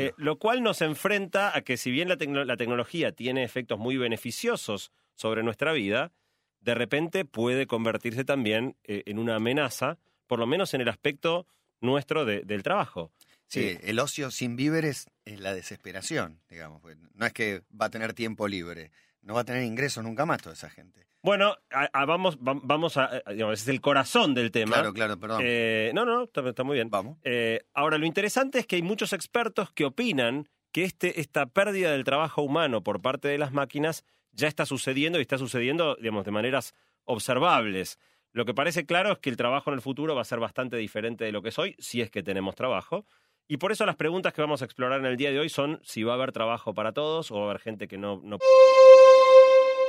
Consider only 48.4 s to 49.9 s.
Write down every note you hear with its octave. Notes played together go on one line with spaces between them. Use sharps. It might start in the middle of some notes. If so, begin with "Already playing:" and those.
Already playing: C5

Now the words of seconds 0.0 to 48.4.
Eh, lo cual nos enfrenta a que si bien la, tecno- la tecnología tiene efectos muy beneficiosos sobre nuestra vida, de repente puede convertirse también eh, en una amenaza, por lo menos en el aspecto nuestro de- del trabajo. sí, el ocio sin víveres es la desesperación, digamos. porque No es que va a tener tiempo libre, no va a tener ingresos nunca más toda esa gente. Bueno, a- a- vamos, va- vamos a, a- digamos, es el corazón del tema. Claro, claro, perdón. Eh, no, no, está, está muy bien. Vamos. Eh, ahora, lo interesante es que hay muchos expertos que opinan que este, esta pérdida del trabajo humano por parte de las máquinas ya está sucediendo y está sucediendo, digamos, de maneras observables. Lo que parece claro es que el trabajo en el futuro va a ser bastante diferente de lo que es hoy, si es que tenemos trabajo. Y por eso las preguntas que vamos a explorar en el día de hoy son si va a haber trabajo para todos o va a haber gente que no, no